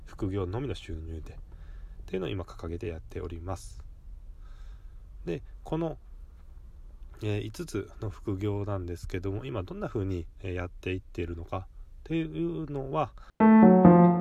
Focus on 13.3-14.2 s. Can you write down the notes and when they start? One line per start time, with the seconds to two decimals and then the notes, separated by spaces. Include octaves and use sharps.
13.40 A3
13.62 F#3
13.85 F3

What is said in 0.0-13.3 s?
副業のみの収入で。っていうのを今掲げてやっております。でこの、え5つの副業なんですけども今どんな風に、えやっていっているのか。というのは、